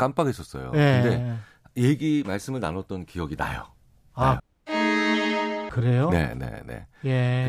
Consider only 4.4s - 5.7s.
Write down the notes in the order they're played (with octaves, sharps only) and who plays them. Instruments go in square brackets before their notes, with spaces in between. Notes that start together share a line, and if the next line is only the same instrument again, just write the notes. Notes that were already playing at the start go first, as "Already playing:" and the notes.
[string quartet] A3 D#4 G#4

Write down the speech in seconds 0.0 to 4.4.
깜빡했었어요. 예. 근데 얘기 말씀을 나눴던 기억이 나요. 아 나요.